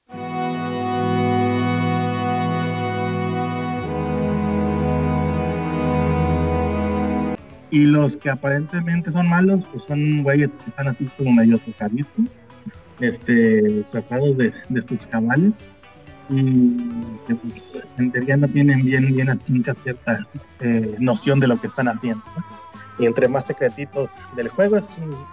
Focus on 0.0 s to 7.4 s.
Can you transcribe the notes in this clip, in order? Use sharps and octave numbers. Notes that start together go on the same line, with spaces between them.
G#2 E3 B3 F#4
E2 D#3 G#3 B3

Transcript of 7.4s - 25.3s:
Y los que aparentemente son malos, pues son güeyes que están así como medio tocaditos, este, sacados de, de sus cabales y que pues, en teoría no tienen bien, bien atinca cierta eh, noción de lo que están haciendo. Y entre más secretitos del juego, es un